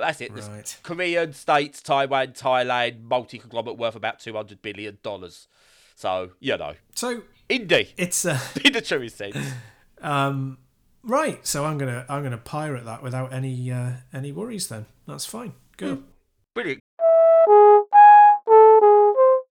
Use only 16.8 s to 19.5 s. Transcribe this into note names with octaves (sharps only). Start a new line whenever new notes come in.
E5
G#4
G#5
A4
G#4
C5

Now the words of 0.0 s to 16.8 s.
that's it. Right. Korean states, Taiwan, Thailand, multi conglomerate worth about two hundred billion dollars. So you know, So indie it's uh, in the truest sense. um, right. So I'm gonna I'm gonna pirate that without any uh, any worries. Then that's fine. Good. Brilliant